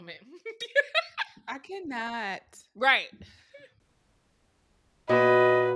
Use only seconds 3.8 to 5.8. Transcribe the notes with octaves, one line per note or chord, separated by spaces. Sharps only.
A#2 F#4 B4 D#5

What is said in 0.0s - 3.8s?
moment. I cannot. right.